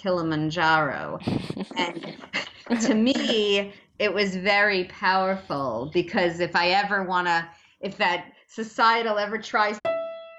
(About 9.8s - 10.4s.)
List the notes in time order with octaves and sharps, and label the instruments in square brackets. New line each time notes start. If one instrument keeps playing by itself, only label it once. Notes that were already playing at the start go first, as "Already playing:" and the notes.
[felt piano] E5